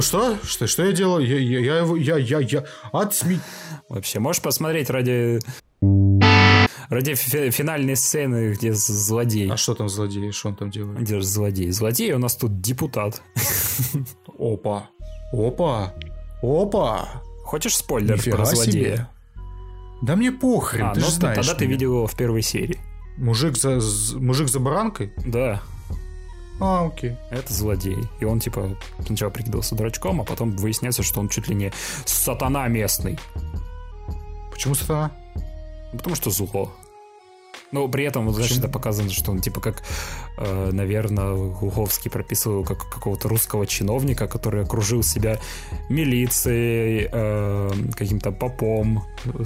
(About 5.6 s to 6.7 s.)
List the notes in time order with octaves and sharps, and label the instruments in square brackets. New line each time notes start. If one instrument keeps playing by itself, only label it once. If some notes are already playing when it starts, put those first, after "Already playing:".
[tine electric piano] G2
[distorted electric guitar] B3 A4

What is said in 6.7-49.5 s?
ради финальной сцены, где злодей. А что там злодей? Что он там делает? Где же злодей? Злодей у нас тут депутат. Опа. Опа. Опа. Хочешь спойлер Нифига про злодея? Себе. Да мне похрен, а, ты ну, же знаешь Тогда меня. ты видел его в первой серии. Мужик за, мужик за баранкой? Да. А, окей. Это злодей. И он, типа, сначала прикидывался дурачком, а потом выясняется, что он чуть ли не сатана местный. Почему сатана? Ну, потому что зло. Но при этом, вот, знаешь, это показано, что он, типа, как, э, наверное, Гуховский прописывал как какого-то русского чиновника, который окружил себя милицией, э, каким-то попом,